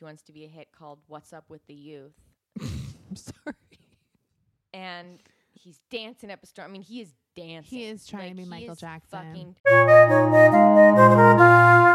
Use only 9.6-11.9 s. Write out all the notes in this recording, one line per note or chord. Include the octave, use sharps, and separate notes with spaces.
A#2 C#5
D#5
D#4 C#5
D#5
G#3 F5
D#5
A#2 C5
C5
A#4
A#2 F4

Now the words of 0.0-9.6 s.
he wants to be a hit called "What's Up with the Youth," I'm sorry. and he's dancing up a storm. I mean, he is dancing. He is trying to be Michael Jackson. Fucking,